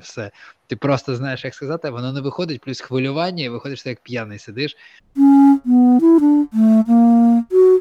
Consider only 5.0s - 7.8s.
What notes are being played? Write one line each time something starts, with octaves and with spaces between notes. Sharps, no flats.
C#4
B3
E4
D4
A3
A#3
F#4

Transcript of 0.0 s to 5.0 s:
все. Ти просто знаєш, як сказати, а воно не виходить, плюс хвилювання, і виходиш, як п'яний сидиш.